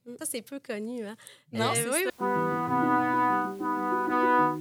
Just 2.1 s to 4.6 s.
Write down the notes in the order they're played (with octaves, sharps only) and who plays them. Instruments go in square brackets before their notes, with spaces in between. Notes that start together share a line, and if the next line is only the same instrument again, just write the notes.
[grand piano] G3 [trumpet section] B3
[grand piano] E3
E3
[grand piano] C3 [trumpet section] B3
[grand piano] D#4
C3
D#4
G3
G3
[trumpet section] B3 [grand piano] D#4
[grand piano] G3
F#4
[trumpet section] B3 [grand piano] D#4
[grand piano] F#4
D#3